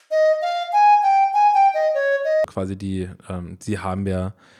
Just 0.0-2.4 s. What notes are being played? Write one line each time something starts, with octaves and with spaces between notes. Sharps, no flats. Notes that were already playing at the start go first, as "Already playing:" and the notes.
D#5
F5
G#5
G5
G#5
G5
D#5
C#5
D#5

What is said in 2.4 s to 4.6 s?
quasi die, ähm, sie haben ja